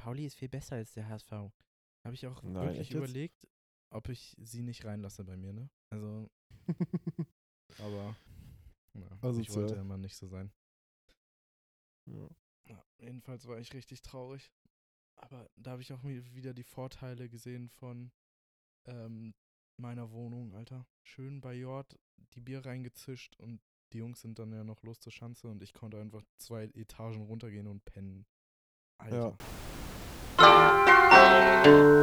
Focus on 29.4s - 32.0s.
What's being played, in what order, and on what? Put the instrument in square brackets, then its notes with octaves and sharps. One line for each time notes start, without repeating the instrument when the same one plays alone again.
[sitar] D#2 A4 D5 [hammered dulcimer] F4 G4 [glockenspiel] C6 E6
[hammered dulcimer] F4 C6 [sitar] F#4
[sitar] F#3 A3 C4 [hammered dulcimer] F#4 E5 [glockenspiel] A#5 G6
[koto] D3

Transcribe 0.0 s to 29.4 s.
Pauli ist viel besser als der HSV. Habe ich auch Nein, wirklich überlegt, ob ich sie nicht reinlasse bei mir, ne? Also, aber ja, Also ich wollte zur- immer nicht so sein. ja. Ja, jedenfalls war ich richtig traurig. Aber da habe ich auch wieder die Vorteile gesehen von ähm, meiner Wohnung, Alter. Schön bei Jord die Bier reingezischt und die Jungs sind dann ja noch los zur Schanze und ich konnte einfach zwei Etagen runtergehen und pennen. Alter.